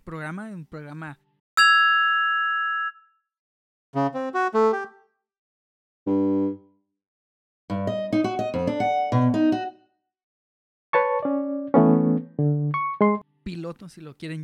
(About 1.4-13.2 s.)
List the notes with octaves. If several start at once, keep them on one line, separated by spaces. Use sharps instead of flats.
E6 G#6 F7
C#3
C4
F#4
A3
G4
G2
G2
D#5
D#4
F#4
D#5
F2
D4
F#5
B2
D#4
F#4
B4 C#5 A5 C#6
C#4 D5
E3 A3 B3 C#4
D3
C#6
G#3 C6